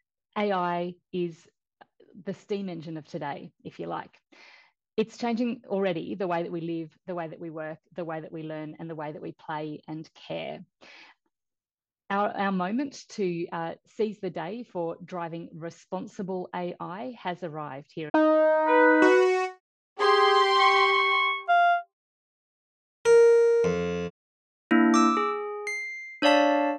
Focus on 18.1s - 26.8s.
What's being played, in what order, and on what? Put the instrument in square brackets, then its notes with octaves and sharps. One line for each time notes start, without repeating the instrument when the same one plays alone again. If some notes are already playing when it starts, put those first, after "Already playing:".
[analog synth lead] D#4
[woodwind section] B4
[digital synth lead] F#4
[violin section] G4 C6 [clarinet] G#4
[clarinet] C#6
F5
[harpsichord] A#4
F2
[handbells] A#3 D4 E4
D6 E6
G#4
C7
D4 C#5 D5 F5 A5 B6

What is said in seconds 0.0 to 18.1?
AI is the steam engine of today, if you like. It's changing already the way that we live, the way that we work, the way that we learn, and the way that we play and care. Our, our moment to uh, seize the day for driving responsible AI has arrived here